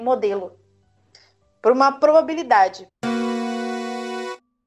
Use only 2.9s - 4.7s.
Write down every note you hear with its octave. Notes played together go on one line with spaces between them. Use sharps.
A#3 F#4 B4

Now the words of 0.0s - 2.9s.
modelo, por uma probabilidade,